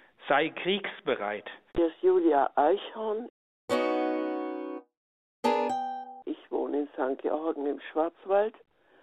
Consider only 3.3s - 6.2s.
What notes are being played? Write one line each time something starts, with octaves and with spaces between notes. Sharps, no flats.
B3 C#4 D#4 F#4
B3 D4 G#4 A#4
G5